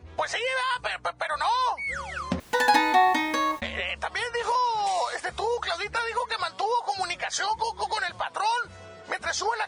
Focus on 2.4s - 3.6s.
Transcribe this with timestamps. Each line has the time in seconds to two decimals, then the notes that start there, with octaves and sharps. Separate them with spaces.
2.53 B4 A#5
2.60 A5
2.68 G#5
2.74 D#4 A5
2.94 F#4
3.14 D#4
3.34 C#5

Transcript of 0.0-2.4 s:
Pues sí, pero, pero, no.